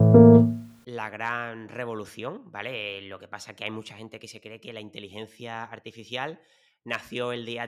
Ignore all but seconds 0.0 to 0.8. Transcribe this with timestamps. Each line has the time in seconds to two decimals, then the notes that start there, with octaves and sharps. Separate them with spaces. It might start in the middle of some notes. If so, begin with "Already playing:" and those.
Already playing: A2 E3
0.14 A#3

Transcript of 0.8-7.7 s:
la gran revolución, ¿vale? Lo que pasa es que hay mucha gente que se cree que la inteligencia artificial nació el día